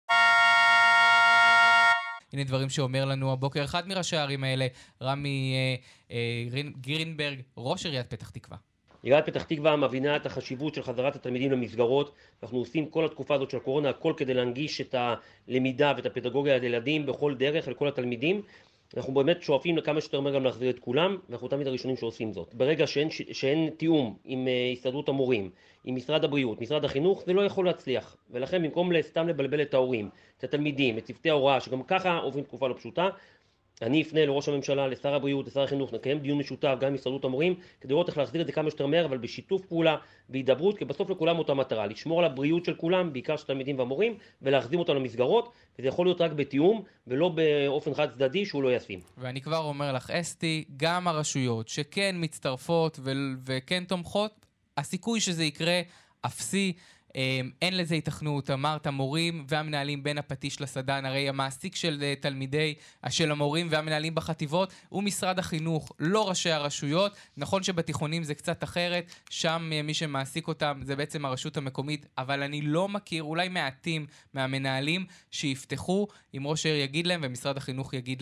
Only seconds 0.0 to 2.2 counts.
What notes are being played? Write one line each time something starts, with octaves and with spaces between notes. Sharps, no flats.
F5 A#5 C#6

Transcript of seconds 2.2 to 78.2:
הנה דברים שאומר לנו הבוקר אחד מראשי הערים האלה, רמי uh, uh, גרינברג, ראש עיריית פתח תקווה. עיריית פתח תקווה מבינה את החשיבות של חזרת התלמידים למסגרות. אנחנו עושים כל התקופה הזאת של הקורונה הכל כדי להנגיש את הלמידה ואת הפדגוגיה לילדים בכל דרך לכל התלמידים. אנחנו באמת שואפים לכמה שיותר מהר גם להחזיר את כולם, ואנחנו תמיד הראשונים שעושים זאת. ברגע שאין, שאין תיאום עם uh, הסתדרות המורים, עם משרד הבריאות, משרד החינוך, זה לא יכול להצליח. ולכן במקום סתם לבלבל את ההורים, את התלמידים, את צוותי ההוראה, שגם ככה עוברים תקופה לא פשוטה, אני אפנה לראש הממשלה, לשר הבריאות, לשר החינוך, נקיים דיון משותף גם עם הסתדרות המורים, כדי לראות איך להחזיר את זה כמה שיותר מהר, אבל בשיתוף פעולה, בהידברות, כי בסוף לכולם אותה מטרה, לשמור על הבריאות של כולם, בעיקר של תלמידים והמורים, ולהחזיר אותם למסגרות, וזה יכול להיות רק בתיאום, ולא באופן חד צדדי שהוא לא ישים. ואני כבר אומר לך, אסתי, גם הרשויות שכן מצטרפות ו- וכן תומכות, הסיכוי שזה יקרה אפסי. אמ, אין לזה התכנות, אמרת המורים והמנהלים בין הפטיש לסדן, הרי המעסיק של אה, תלמידי, אה, של המורים והמנהלים בחטיבות הוא משרד החינוך, לא ראשי הרשויות. נכון שבתיכונים זה קצת אחרת, שם אה, מי שמעסיק אותם זה בעצם הרשות המקומית, אבל אני לא מכיר, אולי מעטים מהמנהלים שיפתחו אם ראש העיר יגיד להם ומשרד החינוך יגיד